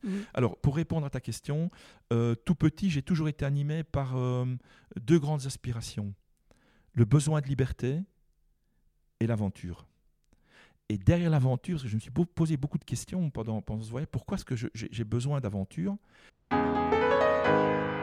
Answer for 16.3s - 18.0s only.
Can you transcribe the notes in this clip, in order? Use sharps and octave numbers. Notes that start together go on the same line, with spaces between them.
E2 C#3 G#3 G#4
G#4
A4
B4
C#5
D#5
G#1 G#2 D#3 G#3 B4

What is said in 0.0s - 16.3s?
Mhm. Alors, pour répondre à ta question, euh, tout petit, j'ai toujours été animé par euh, deux grandes aspirations. Le besoin de liberté et l'aventure. Et derrière l'aventure, parce que je me suis posé beaucoup de questions pendant, pendant ce voyage, pourquoi est-ce que j'ai besoin d'aventure?